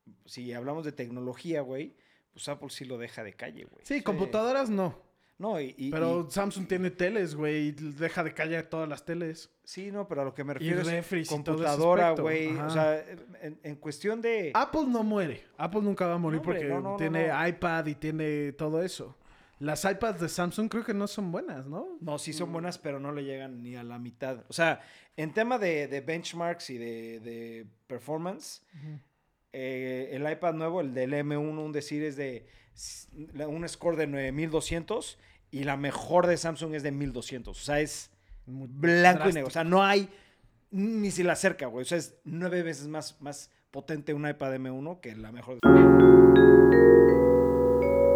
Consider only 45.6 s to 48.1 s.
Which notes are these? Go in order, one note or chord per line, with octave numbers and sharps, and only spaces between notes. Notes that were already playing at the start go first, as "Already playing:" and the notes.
D#2 C#3 F#3 F4
F#4
G#4
A#4
B4
C#5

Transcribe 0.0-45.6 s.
Si hablamos de tecnología, güey, pues Apple sí lo deja de calle, güey. Sí, computadoras no. No, y, y- Pero y- Samsung tiene teles, güey. y Deja de callar todas las teles. sí, no, pero a lo que me refiero es y ese computadora, güey. O sea, en, en cuestión de... Apple no muere. Apple nunca va a morir No, porque no, no, no, tiene iPad y tiene todo eso. Las iPads de Samsung creo que no son buenas, ¿no? No, sí son buenas, pero no le llegan ni a la mitad. O sea, en tema de, de benchmarks y de, de performance, eh, el iPad nuevo, el del M1, un decir, es de un score de 9200 y la mejor de Samsung es de 1200. O sea, es Muy blanco y negro. O sea, no hay ni si la acerca, güey. O sea, es nueve veces más, más potente un iPad M1 que la mejor de